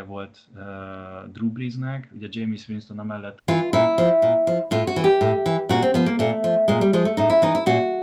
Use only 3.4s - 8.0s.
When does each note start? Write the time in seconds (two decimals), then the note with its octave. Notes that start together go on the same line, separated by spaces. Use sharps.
3.48 E3 F4
3.73 A#2 E4
3.98 F3
4.22 A#2
4.47 F3
4.71 A2 F4
4.87 F#4
4.96 E3
5.04 G4
5.21 A2
5.46 E3
5.69 A#2 F#4
5.82 C4
5.94 F3 B3
6.06 A#3
6.19 A#2 A3
6.44 F3
6.68 A#2 G#3
6.81 G3
6.93 F3 G#3
7.05 A3
7.17 A2 D#4
7.30 E4
7.42 E3 D#4
7.55 E4
7.66 A#2 F#4